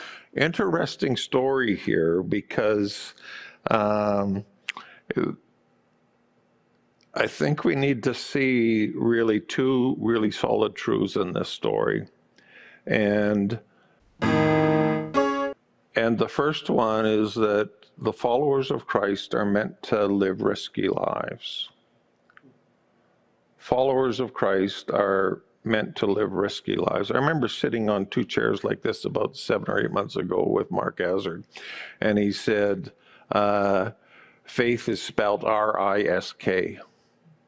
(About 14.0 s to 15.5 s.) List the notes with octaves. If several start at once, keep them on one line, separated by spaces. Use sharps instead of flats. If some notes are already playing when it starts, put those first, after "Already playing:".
F2 A2 D#3
C#4 G#4 C#5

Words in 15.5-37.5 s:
and the first one is that the followers of Christ are meant to live risky lives. Followers of Christ are meant to live risky lives. I remember sitting on two chairs like this about seven or eight months ago with Mark Hazard, and he said, uh, faith is spelled R I S K.